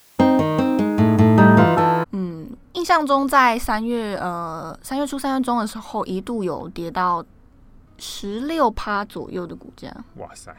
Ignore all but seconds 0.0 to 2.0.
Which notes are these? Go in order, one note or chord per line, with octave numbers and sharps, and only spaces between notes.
C4 D#4
D#3
C4
G#3
A2
A2
G3 D#4
E3 F4
E3 A4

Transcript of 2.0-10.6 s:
嗯，印象中在三月呃三月初三月中的时候，一度有跌到。十六趴左右的股价，哇塞！